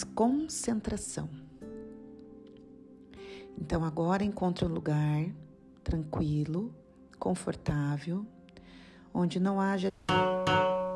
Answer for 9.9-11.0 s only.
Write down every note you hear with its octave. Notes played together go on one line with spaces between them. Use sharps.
F#3
F#3